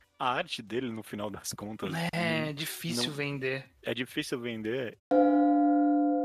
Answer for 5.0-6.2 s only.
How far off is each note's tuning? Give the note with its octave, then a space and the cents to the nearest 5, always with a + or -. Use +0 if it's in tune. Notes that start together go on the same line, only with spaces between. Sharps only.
D4 +0 C5 -40 F5 +0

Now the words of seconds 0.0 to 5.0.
a arte dele, no final das contas. É, não, difícil não, vender. É difícil vender.